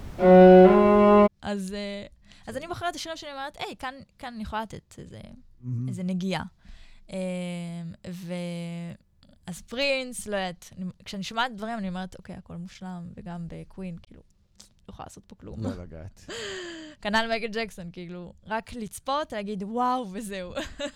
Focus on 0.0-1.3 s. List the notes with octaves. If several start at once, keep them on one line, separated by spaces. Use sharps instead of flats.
F#3
G#3